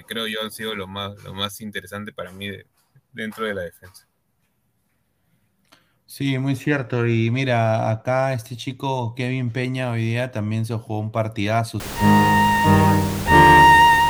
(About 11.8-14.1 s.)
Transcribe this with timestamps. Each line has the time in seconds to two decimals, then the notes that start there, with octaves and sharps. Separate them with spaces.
12.00 G#2 D#3 A#5
12.64 G2 D#3
13.28 D#2 D3 F3 A#5